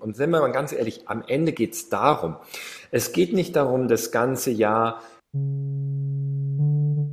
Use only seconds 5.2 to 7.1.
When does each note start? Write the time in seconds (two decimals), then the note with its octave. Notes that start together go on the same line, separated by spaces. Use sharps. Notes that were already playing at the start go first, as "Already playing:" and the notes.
5.33 C#3
6.59 D3
6.96 D3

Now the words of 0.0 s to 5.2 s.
Und sind wir mal ganz ehrlich, am Ende geht's darum. Es geht nicht darum, das ganze Jahr